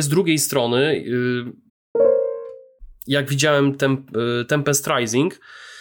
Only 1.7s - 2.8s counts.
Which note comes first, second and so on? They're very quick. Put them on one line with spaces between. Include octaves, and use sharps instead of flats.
A#4 C#5 C5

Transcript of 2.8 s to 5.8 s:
jak widziałem Temp Tempest Rising,